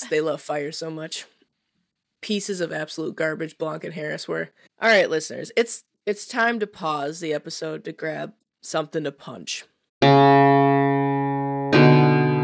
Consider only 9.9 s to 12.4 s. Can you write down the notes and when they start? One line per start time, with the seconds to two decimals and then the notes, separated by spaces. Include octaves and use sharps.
10.02 C#3
11.73 B2 D3 D#4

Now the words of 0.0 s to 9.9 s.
they love fire so much. Pieces of absolute garbage Blanck and Harris were. All right, listeners, it's it's time to pause the episode to grab something to punch.